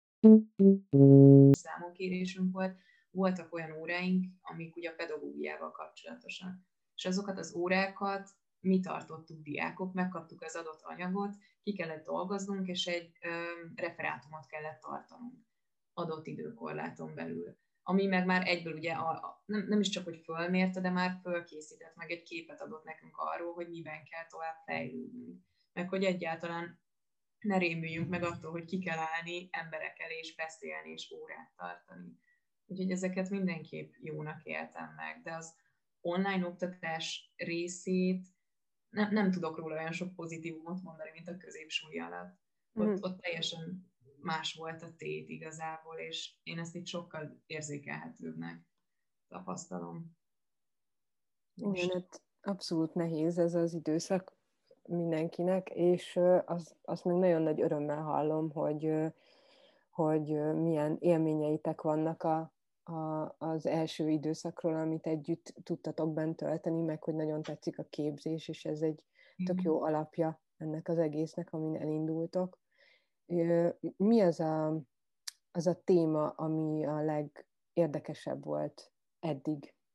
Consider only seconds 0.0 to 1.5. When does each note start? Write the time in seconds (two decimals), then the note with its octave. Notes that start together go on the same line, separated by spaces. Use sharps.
0.24 A3
0.60 G3
0.94 C#3